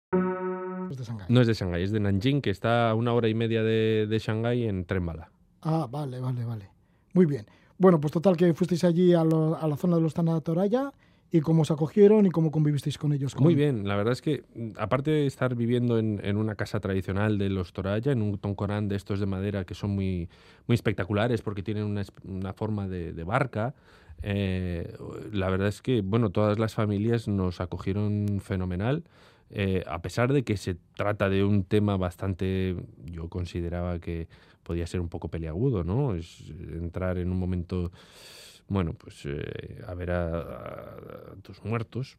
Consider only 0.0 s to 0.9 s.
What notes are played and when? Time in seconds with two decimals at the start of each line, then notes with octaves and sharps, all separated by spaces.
0.13 F#3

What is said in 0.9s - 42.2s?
es de Shanghái. No es de Shanghái, es de Nanjing, que está a una hora y media de, de Shanghái en tren bala. Ah, vale, vale, vale. Muy bien. Bueno, pues total que fuisteis allí a, lo, a la zona de los Tanatoraya y cómo os acogieron y cómo convivisteis con ellos. Muy bien, la verdad es que aparte de estar viviendo en, en una casa tradicional de los Toraya, en un toncorán de estos de madera que son muy, muy espectaculares porque tienen una, una forma de, de barca, eh, la verdad es que bueno, todas las familias nos acogieron fenomenal. Eh, a pesar de que se trata de un tema bastante, yo consideraba que podía ser un poco peliagudo, ¿no? Es entrar en un momento bueno, pues eh, a ver a, a, tus muertos,